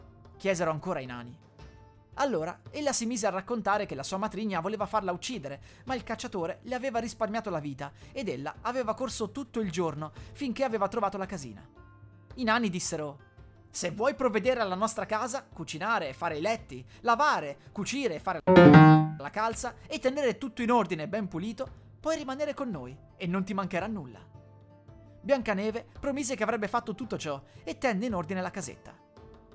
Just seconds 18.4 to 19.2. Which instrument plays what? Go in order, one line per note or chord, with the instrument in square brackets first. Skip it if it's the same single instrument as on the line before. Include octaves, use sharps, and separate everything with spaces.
[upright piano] F#3
F3
D3
D#3